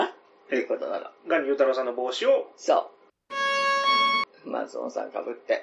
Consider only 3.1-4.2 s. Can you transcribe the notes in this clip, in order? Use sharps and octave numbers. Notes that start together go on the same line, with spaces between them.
C#5
C#6